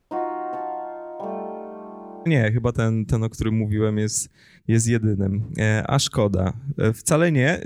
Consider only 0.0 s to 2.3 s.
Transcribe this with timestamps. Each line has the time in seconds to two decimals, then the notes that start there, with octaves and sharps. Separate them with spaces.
0.11 D#4 F4 F#4
0.53 F5 A5 C#6
1.20 G3 A3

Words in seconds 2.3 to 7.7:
Nie, chyba ten, ten o którym mówiłem, jest, jest jedynym. E, a szkoda. E, wcale nie.